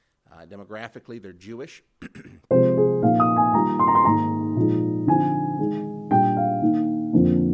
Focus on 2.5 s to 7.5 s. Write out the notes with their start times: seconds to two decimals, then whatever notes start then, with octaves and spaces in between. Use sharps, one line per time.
2.51 C3 F3 G#3 C5
2.77 G#4
3.02 A#2 F3 A#3 D#4 F5
3.20 D#6
3.36 G#5
3.54 D#3 G3 A#3 F4 A#5
3.79 C6
3.87 A#5
3.95 C6
4.04 G#2 D#3 A#3 D#4 A#5
4.56 A#2 F3 G#3 D#4
5.07 D3 F3 C4 D#4 G#5
5.59 D#3 G#3 D#4
6.11 A#2 G3 D4 G5
6.37 F5
6.62 D#3 A#3 D#4
7.13 F2 D3 F3 A#3